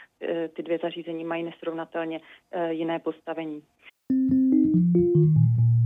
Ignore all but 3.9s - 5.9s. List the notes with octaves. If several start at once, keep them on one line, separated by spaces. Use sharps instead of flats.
C4
C4
D#4
F3
F4
D#3
A#2
A#2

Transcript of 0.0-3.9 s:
E, ty dvě zařízení mají nesrovnatelně jiné postavení.